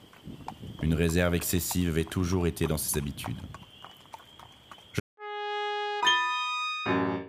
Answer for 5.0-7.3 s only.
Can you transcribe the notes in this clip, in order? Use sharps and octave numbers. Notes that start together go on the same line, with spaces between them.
G#4
B5 D#6 A6 G7
A1 F#2